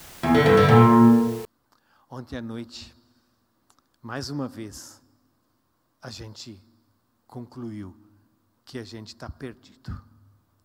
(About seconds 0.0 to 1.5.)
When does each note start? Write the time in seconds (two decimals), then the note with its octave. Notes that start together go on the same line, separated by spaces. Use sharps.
0.23 E2
0.35 D3
0.46 G2
0.57 D3
0.69 A#2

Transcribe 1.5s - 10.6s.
Ontem à noite, mais uma vez, a gente concluiu que a gente está perdido.